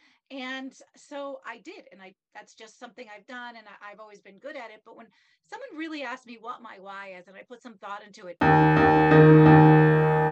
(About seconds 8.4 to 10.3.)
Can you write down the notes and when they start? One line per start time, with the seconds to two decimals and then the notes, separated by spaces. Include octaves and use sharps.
8.41 D#2
8.76 D#2
9.11 D#3
9.46 D#2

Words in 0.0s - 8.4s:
And so I did, and I that's just something I've done, and I, have always been good at it. But when someone really asked me what my why is, and I put some thought into it,